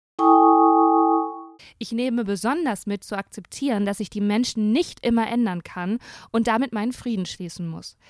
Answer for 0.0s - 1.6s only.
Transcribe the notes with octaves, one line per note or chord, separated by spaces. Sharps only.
E4 A4 G5 G#5 C#6 D#6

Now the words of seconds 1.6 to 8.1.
Ich nehme besonders mit zu akzeptieren, dass ich die Menschen nicht immer ändern kann und damit meinen Frieden schließen muss.